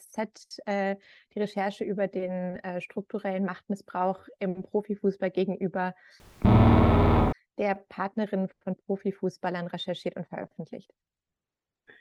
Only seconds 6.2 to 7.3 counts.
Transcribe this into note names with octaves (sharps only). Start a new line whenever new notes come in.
D#1 G2 A#2